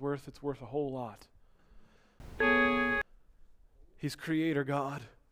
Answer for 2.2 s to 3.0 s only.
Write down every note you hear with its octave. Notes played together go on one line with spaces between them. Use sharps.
B3 G#4 A4 C#5 G#6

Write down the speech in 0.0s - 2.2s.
worth, it's worth a whole lot.